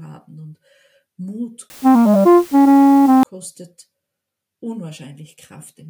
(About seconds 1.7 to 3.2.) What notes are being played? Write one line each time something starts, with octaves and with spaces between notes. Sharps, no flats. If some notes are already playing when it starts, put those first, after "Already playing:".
C4
A#3
G#3
G3
F4
C#4
C#4
C4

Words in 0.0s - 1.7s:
haben. Und Mut